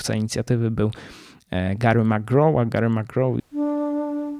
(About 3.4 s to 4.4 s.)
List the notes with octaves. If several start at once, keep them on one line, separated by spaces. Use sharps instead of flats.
D4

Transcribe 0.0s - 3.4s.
całej inicjatywy był E, Gary McGraw, a Gary McGraw